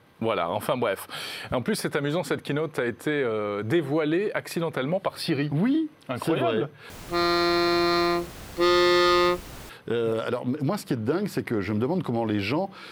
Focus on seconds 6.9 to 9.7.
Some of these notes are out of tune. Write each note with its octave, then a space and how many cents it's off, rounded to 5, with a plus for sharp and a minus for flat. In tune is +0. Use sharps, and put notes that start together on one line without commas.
F3 -20
F3 +20